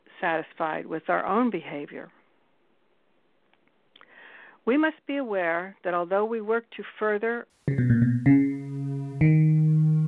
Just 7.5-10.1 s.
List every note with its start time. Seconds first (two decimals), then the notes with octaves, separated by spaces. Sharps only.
7.68 C#3
7.78 B2
7.90 A#2
8.02 B2
8.26 C#3
9.21 D#3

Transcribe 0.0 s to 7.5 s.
satisfied with our own behavior. We must be aware that although we work to further